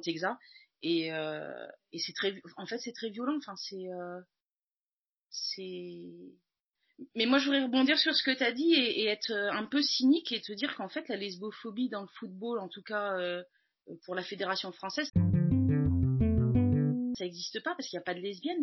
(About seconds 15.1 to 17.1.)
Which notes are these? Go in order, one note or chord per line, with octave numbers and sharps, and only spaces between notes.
G2 F3
D3 F3
G2 C4
D3
F2
C3
E2 A3
B2
G2 B3
D3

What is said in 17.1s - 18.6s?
ça n'existe pas parce qu'il n'y a pas de lesbiennes